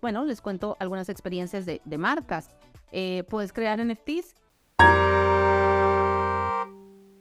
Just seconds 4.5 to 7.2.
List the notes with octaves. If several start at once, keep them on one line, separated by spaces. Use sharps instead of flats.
F2 G3 G4 A#4 C5 A#5 G#6